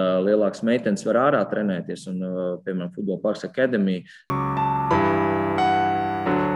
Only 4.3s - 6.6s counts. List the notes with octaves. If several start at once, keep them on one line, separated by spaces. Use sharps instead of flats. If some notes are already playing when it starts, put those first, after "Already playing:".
Already playing: C#2 C#3 F#3 C#6 D6
A5
G2 E3 B5
F#5
D2 D3 F#3